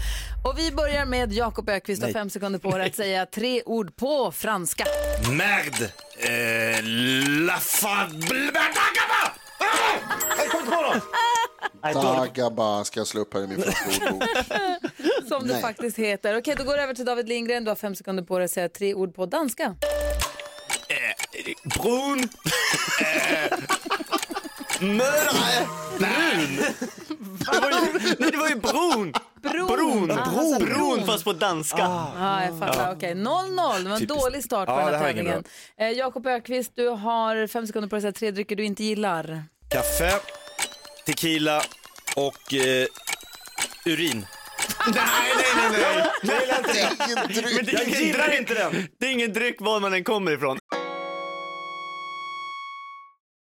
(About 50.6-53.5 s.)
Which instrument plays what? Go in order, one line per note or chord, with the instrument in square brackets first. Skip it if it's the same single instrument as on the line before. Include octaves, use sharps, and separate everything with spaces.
[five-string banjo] E3 F#3 C#4 [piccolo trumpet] C#6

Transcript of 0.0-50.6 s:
Och vi börjar med Jakob Ökvist och fem sekunder på dig att säga tre ord på franska. Merde! Eh, la fa... Dagaba! Jag kom inte på något! Dagaba ska jag slå upp här i min franska ordbok. Som det Nej. faktiskt heter. Okej, då går det över till David Lindgren. Du har fem sekunder på dig att säga tre ord på danska. Brun. Eh, Mördare. Brun. Det var ju, nej, det var ju bron. Bron. Bron. Ah, Bron, bron. fast på danska. Ja, jag fattar. Okej, 0-0. Det var en Typiskt. dålig start på Ja, den det här tävlingen. Eh, Jakob Ökvist, du har fem sekunder på dig att säga tre drycker du inte gillar. Kaffe, tequila och eh, urin. Nej, nej, nej, nej. Jag gillar inte det. Ingen dryck. Men det är Jag gillar dryck. inte den. Det är ingen dryck var man än kommer ifrån.